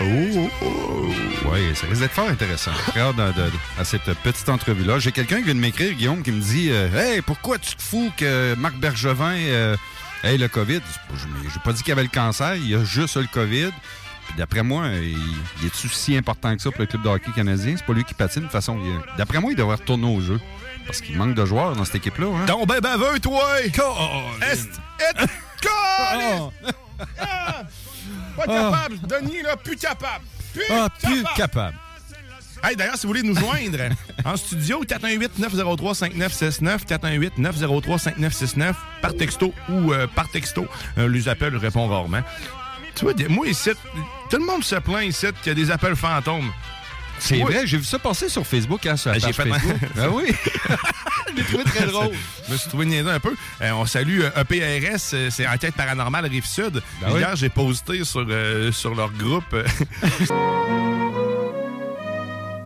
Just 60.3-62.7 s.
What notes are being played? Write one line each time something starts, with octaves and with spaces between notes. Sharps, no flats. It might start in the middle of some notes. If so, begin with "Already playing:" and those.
Already playing: F2 C#3 F#3 B3 A#4
A#2 F#3 A#3
A#2 F3 G#3 B4
C#3 G#3 B3 C#5
G#2 F#3 B3 D#5